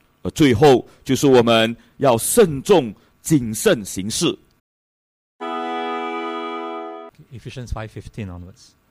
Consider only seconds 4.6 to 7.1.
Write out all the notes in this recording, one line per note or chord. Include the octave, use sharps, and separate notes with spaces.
B3 E4 G#4